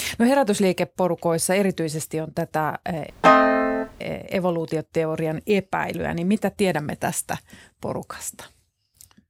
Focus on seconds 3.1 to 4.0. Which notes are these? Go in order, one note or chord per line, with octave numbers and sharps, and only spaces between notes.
A3 C4 D#5